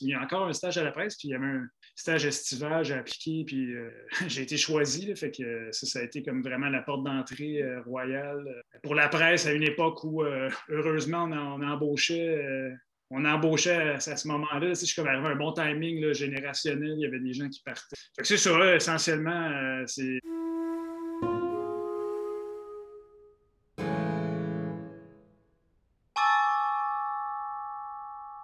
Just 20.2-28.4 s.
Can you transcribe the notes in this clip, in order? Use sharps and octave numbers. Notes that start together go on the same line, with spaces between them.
E4
F4
G#4
A2 C#3 E3 G#3 A3
G#5 A5 C#6 D6 E6 A6